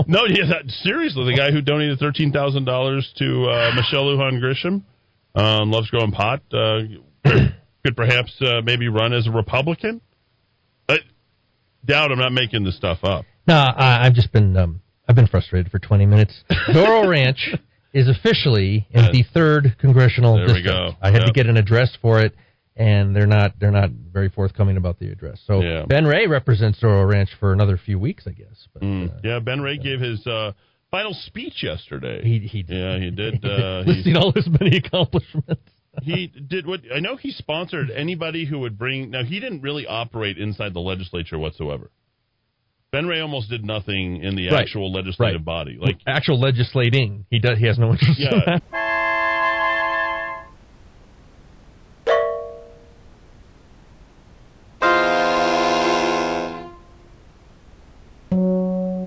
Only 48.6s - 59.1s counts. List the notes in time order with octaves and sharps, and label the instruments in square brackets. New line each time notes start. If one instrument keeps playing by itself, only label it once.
[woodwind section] E4 C#5 G#5 A5 C6
[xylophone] A#4 C5 D5 E5 F5 C#6
[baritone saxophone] E2 [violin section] F4 [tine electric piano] C5 D#5 F5
[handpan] F#3